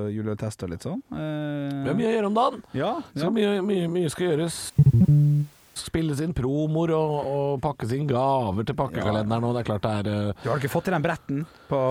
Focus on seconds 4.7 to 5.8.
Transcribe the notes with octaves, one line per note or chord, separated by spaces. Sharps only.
D3
C#3
A#2
F#3
D3